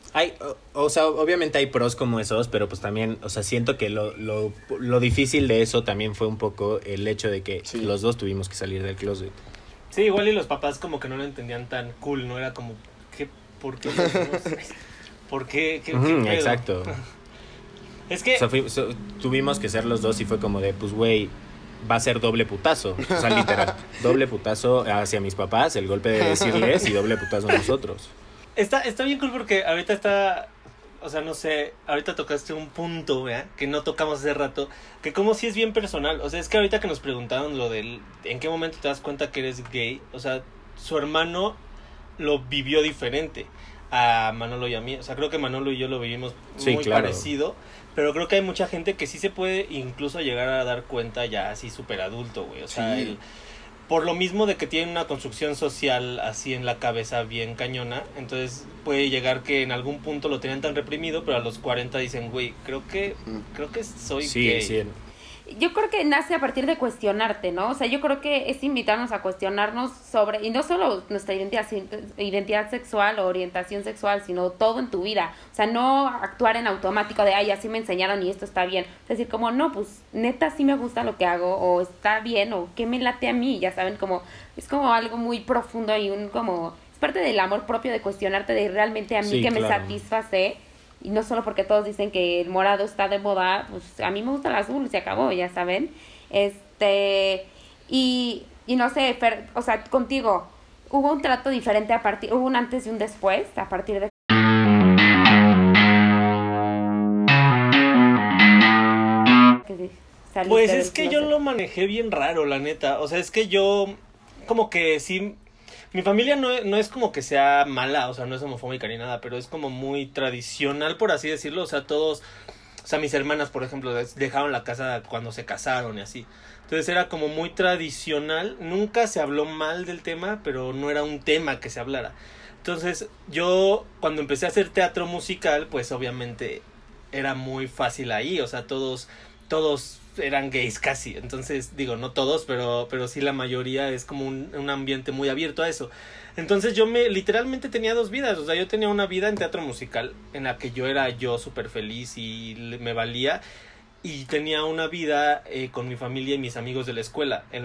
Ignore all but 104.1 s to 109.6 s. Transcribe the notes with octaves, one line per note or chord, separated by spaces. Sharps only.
A2
G#2
F#2
G#2
F#2
A2
G#2
F#2
G#2
C#3
B2
C#3
B2
G#2
F#2
G#2
A2
B2